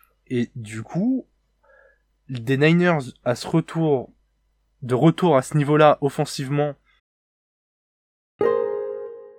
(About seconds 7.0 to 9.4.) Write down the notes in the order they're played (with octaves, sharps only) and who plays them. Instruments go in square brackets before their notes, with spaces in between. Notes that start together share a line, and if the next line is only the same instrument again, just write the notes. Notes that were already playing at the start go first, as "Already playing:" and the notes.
[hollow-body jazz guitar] G#4 A#4 C5